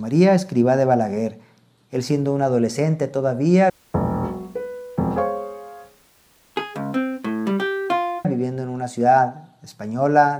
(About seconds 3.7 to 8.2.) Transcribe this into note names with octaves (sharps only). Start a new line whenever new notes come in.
E1 A#1
F#3
B4
E1 F2
G#4 C5 C#5 F5 C#6
G#4
C#2
C4
A2
G3
G4
F4